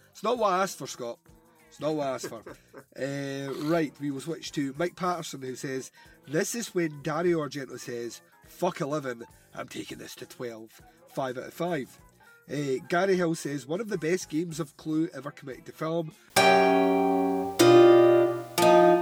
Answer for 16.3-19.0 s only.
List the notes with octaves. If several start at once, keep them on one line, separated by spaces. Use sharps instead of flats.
F#2 C#4 G4 G5
B2 D4 F4 G4 D#5
F3 D#4